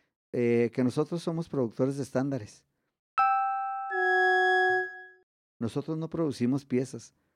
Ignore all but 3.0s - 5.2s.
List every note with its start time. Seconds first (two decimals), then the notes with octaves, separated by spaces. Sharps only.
3.18 G5 E6
3.93 F#4 G#6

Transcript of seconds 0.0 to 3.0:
eh, que nosotros somos productores de estándares.